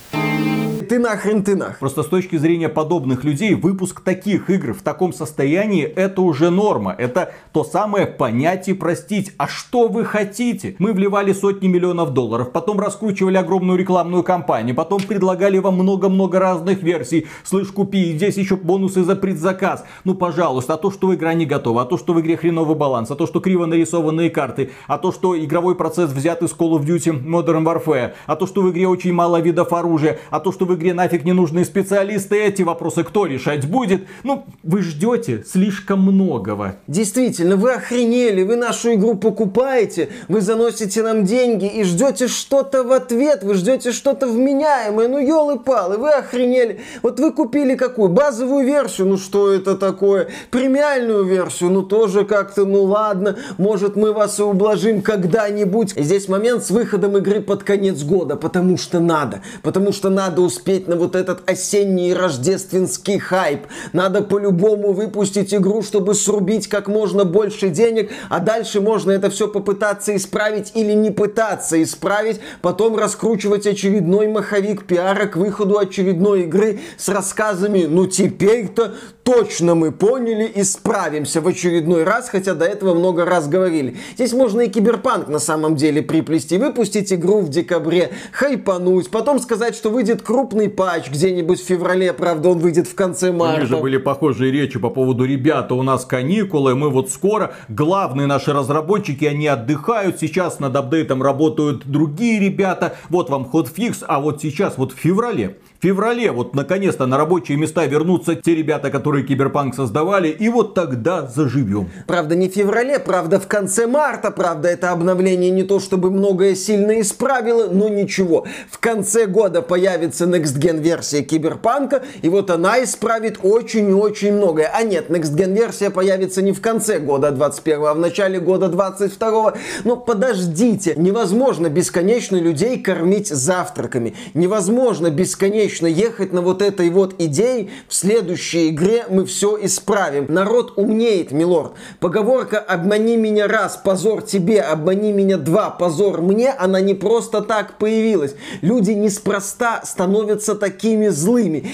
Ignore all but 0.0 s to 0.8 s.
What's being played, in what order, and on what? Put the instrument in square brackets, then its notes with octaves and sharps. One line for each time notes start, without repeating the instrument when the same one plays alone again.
[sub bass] D#3 [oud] A3 [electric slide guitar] C4 [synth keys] D4 D#4 G#4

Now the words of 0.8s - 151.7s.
Ты нахрен, ты нахрен. Просто с точки зрения подобных людей, выпуск таких игр в таком состоянии, это уже норма. Это то самое понятие простить. А что вы хотите? Мы вливали сотни миллионов долларов, потом раскручивали огромную рекламную кампанию, потом предлагали вам много-много разных версий слышь, купи, и здесь еще бонусы за предзаказ. Ну, пожалуйста, а то, что игра не готова, а то, что в игре хреновый баланс, а то, что криво нарисованные карты, а то, что игровой процесс взят из Call of Duty Modern Warfare, а то, что в игре очень мало видов оружия, а то, что в игре нафиг не нужны специалисты, эти вопросы кто решать будет? Ну, вы ждете слишком многого. Действительно, вы охренели, вы нашу игру покупаете, вы заносите нам деньги и ждете что-то в ответ, вы ждете что-то вменяемое, ну елы-палы, вы охренели. Вот вы купили какую? Базовую версию, ну что это такое? Премиальную версию, ну тоже как-то, ну ладно, может мы вас и ублажим когда-нибудь. Здесь момент с выходом игры под конец года, потому что надо. Потому что надо успеть на вот этот осенний рождественский хайп. Надо по-любому выпустить игру, чтобы срубить как можно больше денег, а дальше можно это все попытаться исправить или не пытаться исправить, потом раскручивать очередной маховик пиара к выходу очередной игры с рассказами «ну теперь-то точно мы поняли и справимся в очередной раз, хотя до этого много раз говорили. Здесь можно и киберпанк на самом деле приплести, выпустить игру в декабре, хайпануть, потом сказать, что выйдет крупный патч где-нибудь в феврале, правда он выйдет в конце марта. У них же были похожие речи по поводу «ребята, у нас каникулы, мы вот скоро, главные наши разработчики, они отдыхают, сейчас над апдейтом работают другие ребята, вот вам hotfix, а вот сейчас, вот в феврале, феврале вот наконец-то на рабочие места вернутся те ребята, которые Киберпанк создавали, и вот тогда заживем. Правда, не в феврале, правда, в конце марта, правда, это обновление не то чтобы многое сильно исправило, но ничего. В конце года появится Next Gen версия Киберпанка, и вот она исправит очень и очень многое. А нет, Next Gen версия появится не в конце года 21, а в начале года 22. Но подождите, невозможно бесконечно людей кормить завтраками. Невозможно бесконечно бесконечно ехать на вот этой вот идее, в следующей игре мы все исправим. Народ умнеет, милорд. Поговорка «обмани меня раз, позор тебе, обмани меня два, позор мне», она не просто так появилась. Люди неспроста становятся такими злыми.